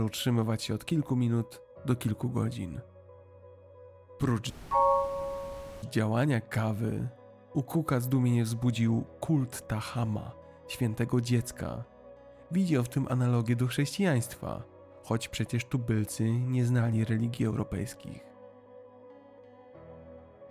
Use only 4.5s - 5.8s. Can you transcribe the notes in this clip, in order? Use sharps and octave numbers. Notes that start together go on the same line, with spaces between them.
C#5 G#5 A#5 C#6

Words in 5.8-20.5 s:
działania kawy, u Kuka zdumienie wzbudził kult Tahama, świętego dziecka. Widział w tym analogię do chrześcijaństwa, choć przecież tubylcy nie znali religii europejskich.